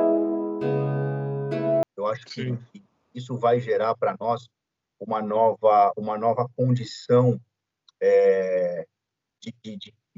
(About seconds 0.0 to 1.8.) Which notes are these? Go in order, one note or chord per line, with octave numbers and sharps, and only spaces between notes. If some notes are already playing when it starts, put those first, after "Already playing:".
Already playing: G#3 B3 E4
C#3 G#3 B3
A3 E4 B4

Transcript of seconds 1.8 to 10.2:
Eu acho que Sim. isso vai gerar para nós uma nova, uma nova condição é, de, de, de